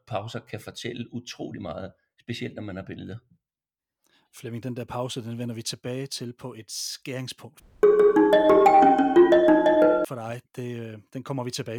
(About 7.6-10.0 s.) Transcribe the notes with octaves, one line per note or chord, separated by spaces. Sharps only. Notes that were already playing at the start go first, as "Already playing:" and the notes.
G#4
G#4
D#4
D#5
G4
G5
C#4
C#4
F4
D#5
D#4
D#5
B4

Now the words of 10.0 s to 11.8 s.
for dig. Det, øh, den kommer vi tilbage